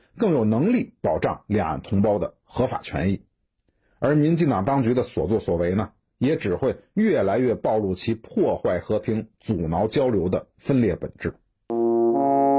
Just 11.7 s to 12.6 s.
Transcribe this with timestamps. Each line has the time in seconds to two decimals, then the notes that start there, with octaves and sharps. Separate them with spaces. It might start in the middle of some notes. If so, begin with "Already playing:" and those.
Already playing: A#2
12.13 C#3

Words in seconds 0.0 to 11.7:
更有能力保障两岸同胞的合法权益，而民进党当局的所作所为呢，也只会越来越暴露其破坏和平、阻挠交流的分裂本质。